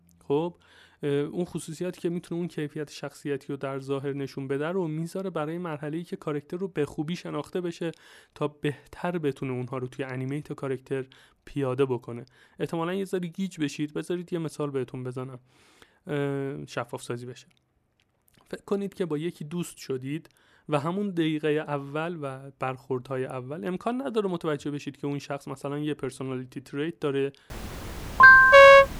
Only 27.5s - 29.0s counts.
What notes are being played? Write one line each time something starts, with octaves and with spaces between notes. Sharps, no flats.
C6 G6
C#5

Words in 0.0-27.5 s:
خب اون خصوصیاتی که می‌تونه اون کیفیت شخصیتی رو در ظاهر نشون بده رو می‌ذاره برای مرحله ای که کارکتر رو به خوبی شناخته بشه تا بهتر بتونه اونها رو توی animate کارکتر پیاده بکنه. احتمالا یه ذره گیج بشید. بذارید یه مثال بهتون بزنم. شفاف سازی بشه. فکر کنید که با یکی دوست شدید و همون دقیقه اول و برخوردهای اول. امکان نداره متوجه بشید که اون شخص مثلا یه personality trait داره